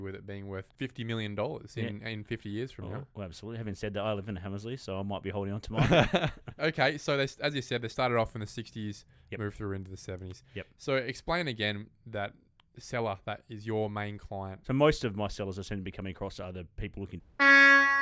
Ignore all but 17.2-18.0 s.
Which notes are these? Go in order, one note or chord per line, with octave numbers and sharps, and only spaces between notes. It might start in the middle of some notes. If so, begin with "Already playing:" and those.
C#4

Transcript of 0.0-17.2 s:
with it being worth $50 million in, in 50 years from oh, now. Oh, well, absolutely. Having said that, I live in Hamersley, so I might be holding on to mine. okay, so they, as you said, they started off in the 60s, Yep. moved through into the 70s. Yep. So explain again that seller that is your main client. So most of my sellers I seem to be coming across are the people looking